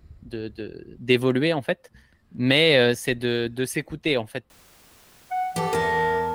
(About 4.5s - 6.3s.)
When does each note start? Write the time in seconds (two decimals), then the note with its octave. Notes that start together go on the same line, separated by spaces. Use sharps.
5.31 F#5
5.56 E3 G4 A4
5.73 E2 A#4 A5